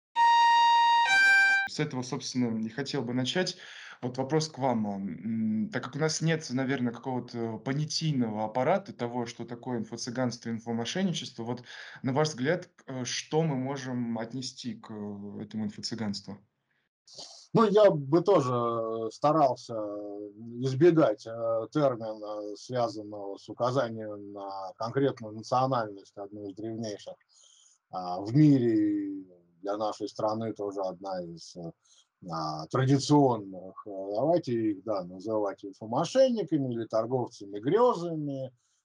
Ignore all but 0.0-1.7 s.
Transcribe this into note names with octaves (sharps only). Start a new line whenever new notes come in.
A#5
G5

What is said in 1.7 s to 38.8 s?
С этого, собственно, не хотел бы начать. Вот вопрос к вам. Так как у нас нет, наверное, какого-то понятийного аппарата того, что такое инфо-цыганство, инфомошенничество, вот на ваш взгляд, э, что мы можем отнести к э, этому инфо-цыганству? Ну, я бы тоже старался избегать э, термина, связанного с указанием на конкретную национальность, одну из древнейших а, в мире, для нашей страны тоже одна из традиционных, э, давайте их да, называть инфомошенниками или торговцами грезами,